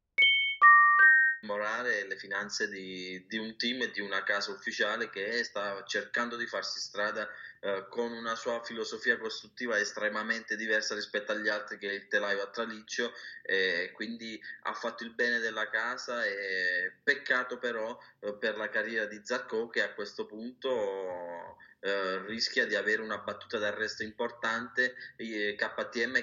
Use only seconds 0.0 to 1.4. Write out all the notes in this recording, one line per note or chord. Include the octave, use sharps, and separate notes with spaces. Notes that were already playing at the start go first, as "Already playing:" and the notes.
C#7 G7
D6 A#6
G6 A#6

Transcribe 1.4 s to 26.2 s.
morale e le finanze di, di un team e di una casa ufficiale che sta cercando di farsi strada eh, con una sua filosofia costruttiva estremamente diversa rispetto agli altri che il telaio a Traliccio e quindi ha fatto il bene della casa e peccato però eh, per la carriera di Zarco che a questo punto eh, rischia di avere una battuta d'arresto importante KTM